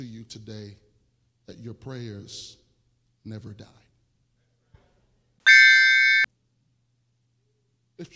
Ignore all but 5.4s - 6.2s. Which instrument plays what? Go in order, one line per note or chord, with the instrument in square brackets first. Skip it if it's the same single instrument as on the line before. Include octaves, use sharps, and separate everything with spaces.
[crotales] G6 A6 C7 C#7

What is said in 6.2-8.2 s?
Lift